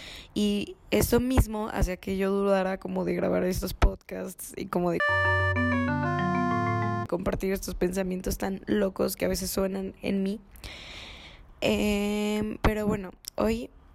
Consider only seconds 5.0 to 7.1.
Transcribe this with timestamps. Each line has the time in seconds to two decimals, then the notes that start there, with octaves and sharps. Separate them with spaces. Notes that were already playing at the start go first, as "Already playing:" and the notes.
Already playing: D5
5.09 F#2
5.24 F#2
5.40 F#2
5.56 B3 D5
5.72 B3 C#5
5.87 D3 D4
6.03 D3 F4
6.19 F#3
6.35 B3
6.51 A2
6.67 A2
6.82 G#3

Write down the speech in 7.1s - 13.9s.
compartir estos pensamientos tan locos que a veces suenan en mí. Eh, pero bueno, hoy